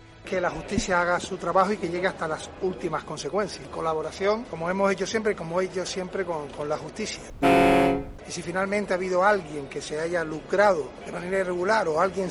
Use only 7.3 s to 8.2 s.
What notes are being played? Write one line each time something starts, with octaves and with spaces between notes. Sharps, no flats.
A2 C#3 F3 F#3